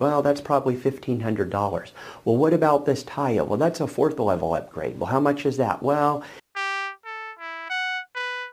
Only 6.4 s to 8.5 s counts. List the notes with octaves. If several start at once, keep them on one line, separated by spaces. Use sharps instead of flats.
G4
A4
E4
F#5
B4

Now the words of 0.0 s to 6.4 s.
Well, that's probably $1,500. Well, what about this tile? Well, that's a fourth level upgrade. Well, how much is that? Well,